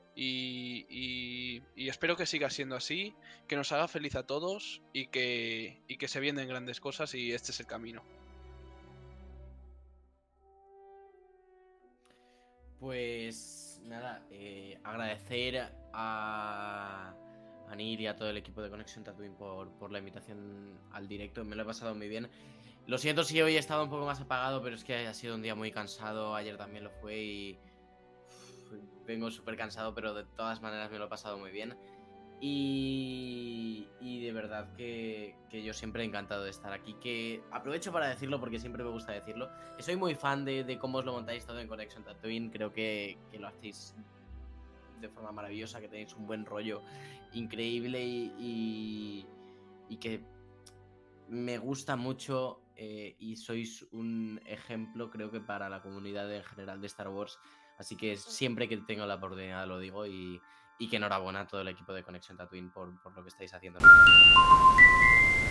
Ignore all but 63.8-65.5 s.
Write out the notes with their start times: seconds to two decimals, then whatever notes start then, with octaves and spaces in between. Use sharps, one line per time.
63.84 F6
64.07 F7
64.36 C6
64.51 C6
64.78 B6
65.02 C7